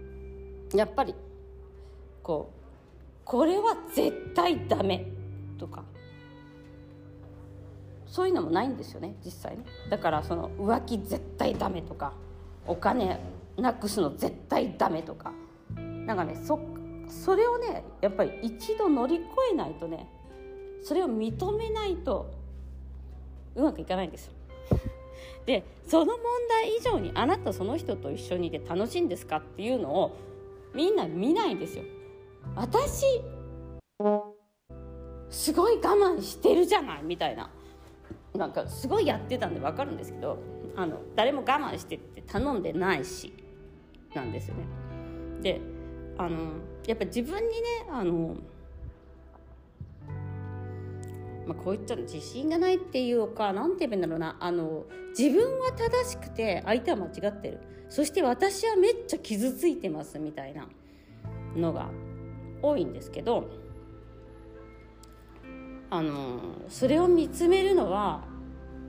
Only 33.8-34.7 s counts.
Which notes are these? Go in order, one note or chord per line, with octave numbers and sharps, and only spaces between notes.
G#3